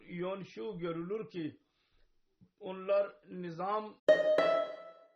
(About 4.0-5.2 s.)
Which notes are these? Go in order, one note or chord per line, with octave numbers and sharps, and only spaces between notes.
D#5
E5